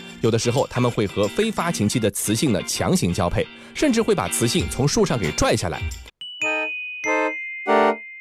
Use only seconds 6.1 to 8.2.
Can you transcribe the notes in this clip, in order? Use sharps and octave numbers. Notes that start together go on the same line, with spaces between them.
F#7
D#4 A4 D#5 G5 D#7
D#4 A4 C5 C7
A3 D4 G4 A#4 F#5